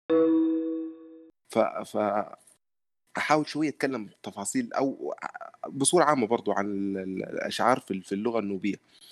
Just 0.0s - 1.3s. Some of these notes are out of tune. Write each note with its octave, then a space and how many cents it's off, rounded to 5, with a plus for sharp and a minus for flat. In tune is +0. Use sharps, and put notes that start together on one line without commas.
E4 -35 B4 -25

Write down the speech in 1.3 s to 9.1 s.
ف, ف أحاول شوية أتكلم تفاصيل أو بصورة عامة برضو عن ال- ال- الأشعار في اللغة النوبية.